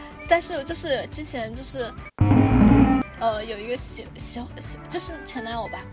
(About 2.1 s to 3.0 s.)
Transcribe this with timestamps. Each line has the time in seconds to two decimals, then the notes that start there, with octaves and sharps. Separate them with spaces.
2.21 G#2
2.31 C#4
2.36 G#2 C4
2.51 A#1
2.61 G#3
2.66 A#1 C#4
2.81 C4